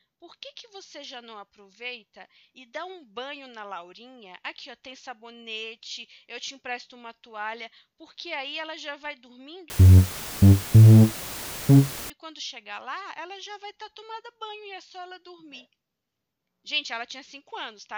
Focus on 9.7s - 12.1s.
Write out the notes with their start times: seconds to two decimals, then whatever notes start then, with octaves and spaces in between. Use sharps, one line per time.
9.79 F#2
10.42 G2
10.74 A2
11.69 C#3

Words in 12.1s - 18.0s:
e quando chegar lá, ela já vai estar tá tomada banho e é só ela dormir. Gente, ela tinha cinco anos, tá?